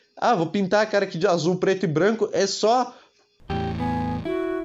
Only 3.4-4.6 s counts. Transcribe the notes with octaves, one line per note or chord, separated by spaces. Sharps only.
E2 A2 G4
B3 G#5
E4 F#4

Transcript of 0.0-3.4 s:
Ah, vou pintar a cara aqui de azul, preto e branco. É só.